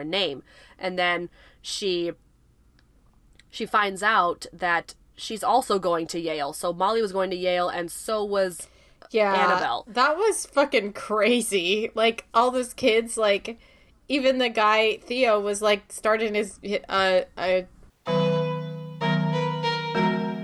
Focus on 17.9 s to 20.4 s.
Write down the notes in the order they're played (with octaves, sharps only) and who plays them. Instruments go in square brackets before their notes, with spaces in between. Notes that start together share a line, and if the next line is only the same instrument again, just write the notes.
[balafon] D#3 F#3 B3 [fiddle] B4
[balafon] D#3 F#3 B3 [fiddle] A#4
[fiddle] B4
A#4
[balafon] F3 G#3 B3 F#4 [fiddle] A#4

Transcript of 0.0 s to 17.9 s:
a name. And then she she finds out that she's also going to Yale so Molly was going to Yale and so was yeah Annabelle. that was fucking crazy like all those kids like even the guy theo was like starting his uh, uh